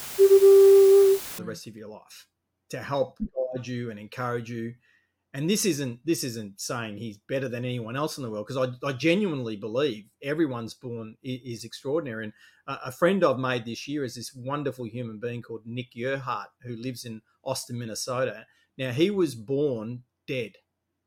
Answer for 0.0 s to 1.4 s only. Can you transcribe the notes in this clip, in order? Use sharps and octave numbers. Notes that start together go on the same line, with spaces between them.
G4
G4
G4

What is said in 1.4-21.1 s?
the rest of your life, to help guide you and encourage you. And this isn't this isn't saying he's better than anyone else in the world because I, I genuinely believe everyone's born is, is extraordinary. And a, a friend I've made this year is this wonderful human being called Nick Yerhart who lives in Austin, Minnesota. Now he was born dead.